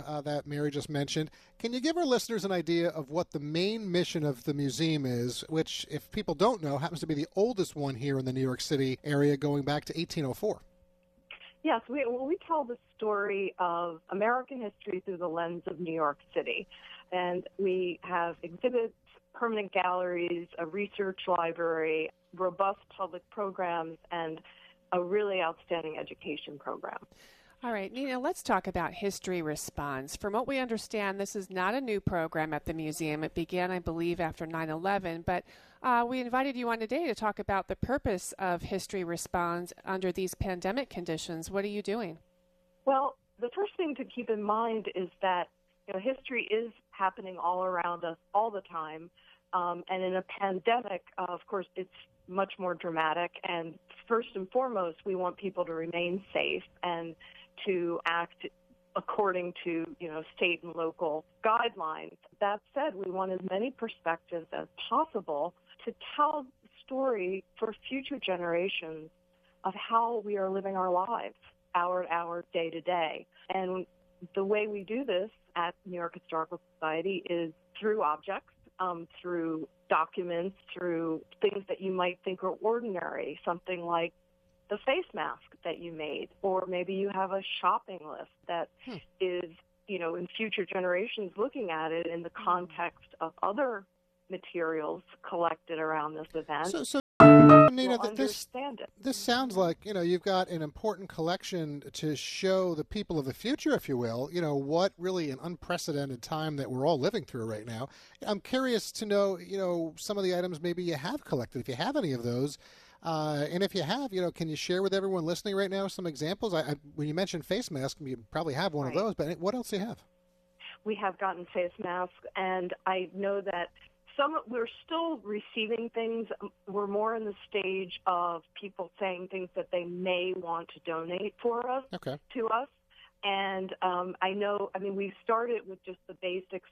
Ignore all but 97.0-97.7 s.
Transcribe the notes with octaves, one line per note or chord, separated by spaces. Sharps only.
D3 E5 E6
D3
D#5 D#6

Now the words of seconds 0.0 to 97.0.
uh, that Mary just mentioned, can you give our listeners an idea of what the main mission of the museum is, which, if people don't know, happens to be the oldest one here in the New York City area going back to 1804? Yes, we, well, we tell the story of American history through the lens of New York City. And we have exhibits, permanent galleries, a research library, robust public programs, and a really outstanding education program. All right, Nina, let's talk about History Responds. From what we understand, this is not a new program at the museum. It began, I believe, after 9 11, but uh, we invited you on today to talk about the purpose of History Responds under these pandemic conditions. What are you doing? Well, the first thing to keep in mind is that you know, history is happening all around us all the time. Um, and in a pandemic, uh, of course, it's much more dramatic. And first and foremost, we want people to remain safe and to act according to you know state and local guidelines. That said, we want as many perspectives as possible to tell the story for future generations of how we are living our lives, hour to hour, day to day. And the way we do this at New York Historical Society is through objects, um, through documents, through things that you might think are ordinary, something like the face mask that you made, or maybe you have a shopping list that hmm. is, you know, in future generations looking at it in the hmm. context of other materials collected around this event. So, so